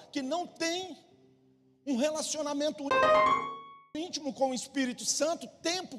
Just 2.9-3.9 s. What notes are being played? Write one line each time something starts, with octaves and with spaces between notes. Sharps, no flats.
C5
D#5
C6
C#6